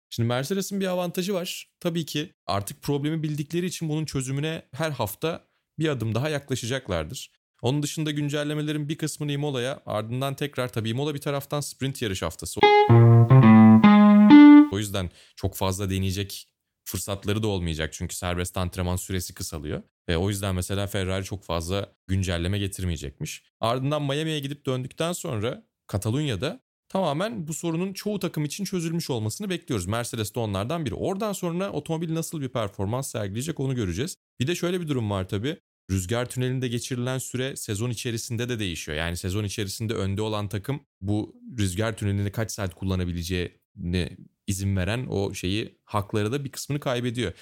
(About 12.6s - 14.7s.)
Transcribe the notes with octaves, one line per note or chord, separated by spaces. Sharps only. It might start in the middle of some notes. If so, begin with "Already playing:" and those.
G#4
A#2
C3
A2
G#3
D4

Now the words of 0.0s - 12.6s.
Şimdi Mercedes'in bir avantajı var. Tabii ki artık problemi bildikleri için bunun çözümüne her hafta bir adım daha yaklaşacaklardır. Onun dışında güncellemelerin bir kısmını Imola'ya ardından tekrar tabii Imola bir taraftan sprint yarış haftası.